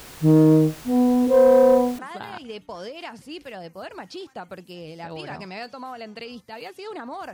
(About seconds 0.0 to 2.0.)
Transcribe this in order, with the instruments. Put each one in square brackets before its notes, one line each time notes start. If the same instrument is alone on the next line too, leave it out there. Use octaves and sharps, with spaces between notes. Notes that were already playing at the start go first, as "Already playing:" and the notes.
[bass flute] D#3
B3
[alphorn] B3 [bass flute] C5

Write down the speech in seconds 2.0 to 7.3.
rara y de poder así, pero de poder machista, porque la Seguro. piba que me había tomado la entrevista había sido un amor.